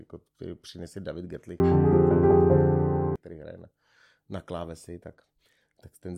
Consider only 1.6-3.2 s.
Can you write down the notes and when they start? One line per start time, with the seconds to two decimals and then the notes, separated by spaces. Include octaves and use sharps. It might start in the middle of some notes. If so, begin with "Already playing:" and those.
Already playing: F2 G4
1.71 D3
1.84 G#4
1.91 F3 G4
2.11 F2
2.23 G4
2.30 F2 G#4
2.50 D3 C5